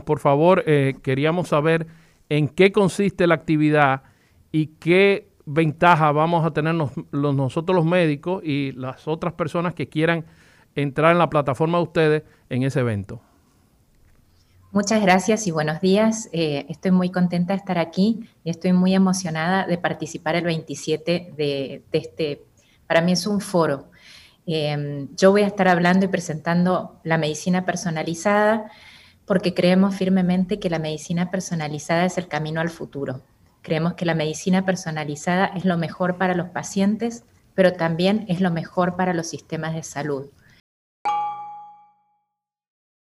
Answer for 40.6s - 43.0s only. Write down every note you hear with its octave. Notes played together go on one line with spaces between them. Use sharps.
G#5 D6